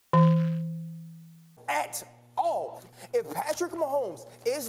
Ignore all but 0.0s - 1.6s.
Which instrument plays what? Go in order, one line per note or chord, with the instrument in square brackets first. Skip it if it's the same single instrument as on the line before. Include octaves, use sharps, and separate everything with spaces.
[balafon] E3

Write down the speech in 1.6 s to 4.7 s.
at all. If Patrick Mahomes is